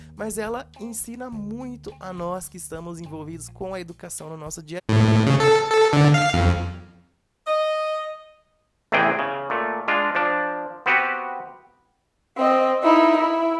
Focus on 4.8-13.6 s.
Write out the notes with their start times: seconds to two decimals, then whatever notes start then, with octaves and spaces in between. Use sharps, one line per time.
4.89 A2
5.26 C#3
5.40 A4
5.70 A4
5.93 D3
6.14 F5
6.34 F2
7.47 D#5
8.92 A1 E2 C3 E3 G#4 G5
9.19 C#3
9.50 A#2 A3
9.88 G#3 D4 F4
10.15 F3 D4
10.86 B3 C4 F#4 G4 B4 F#5
12.38 C4 D#5
12.83 D#4 E4
13.18 E4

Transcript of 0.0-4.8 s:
mas ela ensina muito a nós que estamos envolvidos com a educação no nosso dia